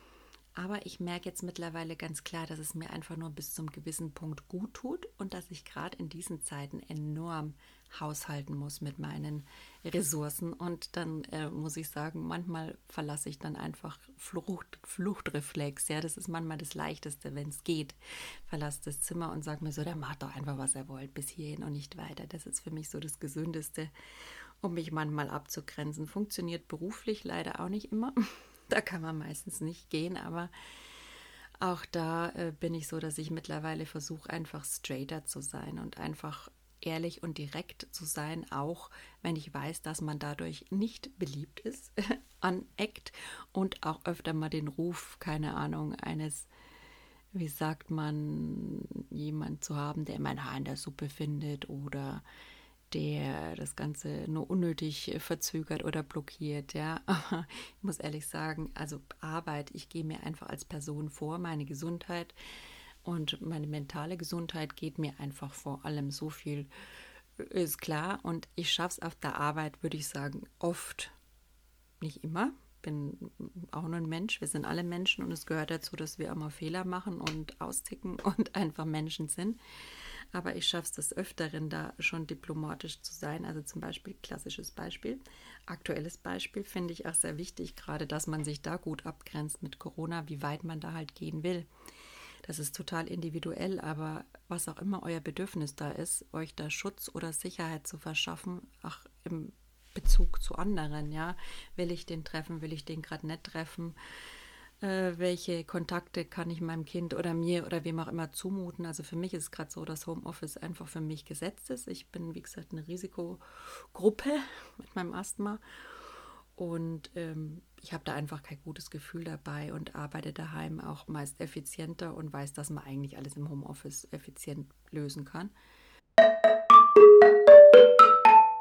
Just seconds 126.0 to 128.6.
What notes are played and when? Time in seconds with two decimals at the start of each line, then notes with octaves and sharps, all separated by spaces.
126.18 E5
126.44 E5
126.70 D6
126.96 G#4
127.22 F5
127.47 D5
127.74 B4
127.99 E6
128.25 A5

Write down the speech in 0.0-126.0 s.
Aber ich merke jetzt mittlerweile ganz klar, dass es mir einfach nur bis zum gewissen Punkt gut tut und dass ich gerade in diesen Zeiten enorm haushalten muss mit meinen Ressourcen. Und dann äh, muss ich sagen, manchmal verlasse ich dann einfach Flucht, Fluchtreflex. Ja, das ist manchmal das Leichteste, wenn es geht. Verlasse das Zimmer und sage mir so, der macht doch einfach, was er wollt, bis hierhin und nicht weiter. Das ist für mich so das Gesündeste, um mich manchmal abzugrenzen. Funktioniert beruflich leider auch nicht immer. Da kann man meistens nicht gehen, aber auch da äh, bin ich so, dass ich mittlerweile versuche, einfach straighter zu sein und einfach ehrlich und direkt zu sein, auch wenn ich weiß, dass man dadurch nicht beliebt ist, aneckt und auch öfter mal den Ruf, keine Ahnung, eines, wie sagt man, jemand zu haben, der immer ein Haar in der Suppe findet oder der das Ganze nur unnötig verzögert oder blockiert, ja. Aber ich muss ehrlich sagen, also Arbeit, ich gehe mir einfach als Person vor, meine Gesundheit und meine mentale Gesundheit geht mir einfach vor allem so viel, äh, ist klar. Und ich schaffe es auf der Arbeit, würde ich sagen, oft. Nicht immer. Bin auch nur ein Mensch. Wir sind alle Menschen und es gehört dazu, dass wir immer Fehler machen und austicken und einfach Menschen sind. Aber ich schaffe es des Öfteren, da schon diplomatisch zu sein. Also zum Beispiel, klassisches Beispiel, aktuelles Beispiel finde ich auch sehr wichtig, gerade dass man sich da gut abgrenzt mit Corona, wie weit man da halt gehen will. Das ist total individuell, aber was auch immer euer Bedürfnis da ist, euch da Schutz oder Sicherheit zu verschaffen, auch im Bezug zu anderen, ja, will ich den treffen, will ich den gerade nicht treffen, äh, welche Kontakte kann ich meinem Kind oder mir oder wem auch immer zumuten. Also für mich ist es gerade so, dass Homeoffice einfach für mich gesetzt ist. Ich bin, wie gesagt, eine Risikogruppe mit meinem Asthma und ähm, ich habe da einfach kein gutes Gefühl dabei und arbeite daheim auch meist effizienter und weiß, dass man eigentlich alles im Homeoffice effizient lösen kann.